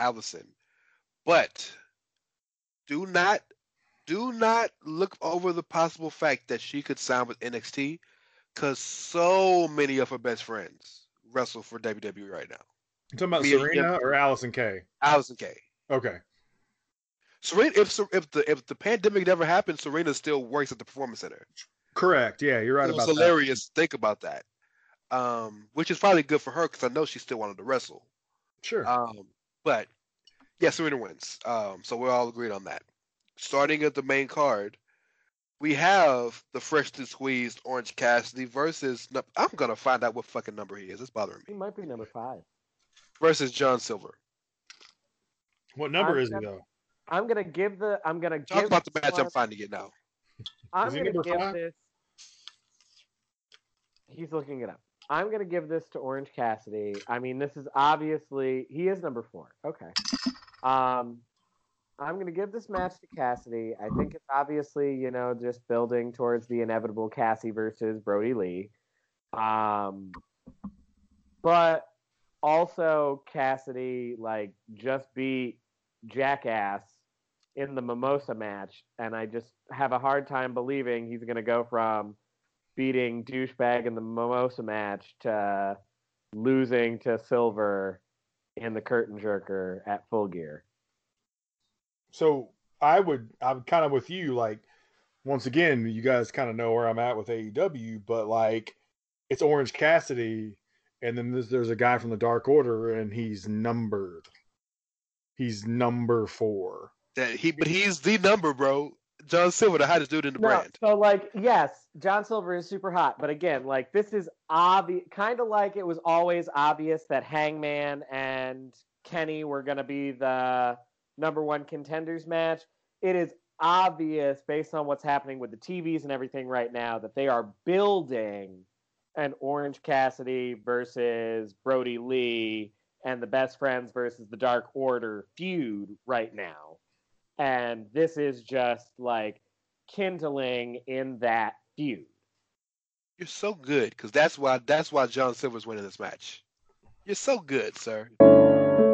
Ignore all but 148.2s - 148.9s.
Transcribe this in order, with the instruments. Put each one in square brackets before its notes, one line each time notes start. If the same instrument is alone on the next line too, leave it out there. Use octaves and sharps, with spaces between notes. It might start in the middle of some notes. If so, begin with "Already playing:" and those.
Already playing: [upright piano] G2 D3 A3 C#4 E4 [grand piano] C#5
[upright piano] A3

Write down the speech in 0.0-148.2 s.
Allysin, but do not, do not look over the possible fact that she could sign with NXT, because so many of her best friends wrestle for WWE right now. You talking about Serena or Allysin Kay? Allysin Kay. Okay. Serena, if if the if the pandemic never happened, Serena still works at the Performance Center. Correct. Yeah, you're right it about that. hilarious. to Think about that. Um, which is probably good for her because I know she still wanted to wrestle. Sure. Um, but yeah, Serena wins. Um, so we're all agreed on that. Starting at the main card, we have the freshly squeezed Orange Cassidy versus. I'm gonna find out what fucking number he is. It's bothering me. He might be number five. Versus John Silver. what number I'm is he gonna- though? I'm gonna give the. I'm gonna Talk about the this match. I'm finding it now. I'm gonna give five? this. He's looking it up. I'm gonna give this to Orange Cassidy. I mean, this is obviously he is number four. Okay. Um, I'm gonna give this match to Cassidy. I think it's obviously you know just building towards the inevitable Cassie versus Brodie Lee. Um, but also Cassidy like just beat Jackass in the Mimosa match, and I just have a hard time believing he's going to go from beating douchebag in the Mimosa match to losing to Silver in the Curtain Jerker at Full Gear. So I would, I'm kind of with you. Like, once again, you guys kind of know where I'm at with AEW, but like, it's Orange Cassidy, and then there's, there's a guy from the Dark Order, and he's numbered. He's number four. That he, but he's the number, bro. John Silver, the hottest dude in the No, brand. so like yes, John Silver is super hot, but again, like this is obvious, kind of like it was always obvious that Hangman and Kenny were going to be the number one contenders match. It is obvious based on what's happening with the TVs and everything right now that they are building an Orange Cassidy versus Brodie Lee and the Best Friends versus the Dark Order feud right now. And this is just like kindling in that feud. You're so good because that's why that's why John Silver's winning this match. You're so good, sir.